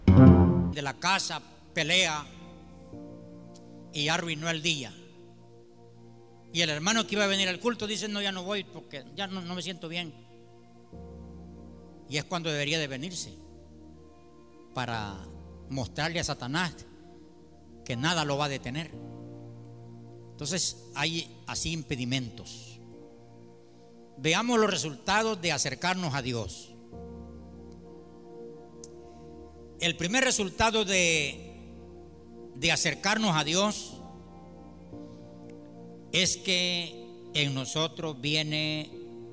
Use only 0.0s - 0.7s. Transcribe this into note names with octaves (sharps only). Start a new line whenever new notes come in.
F#2
C3
F2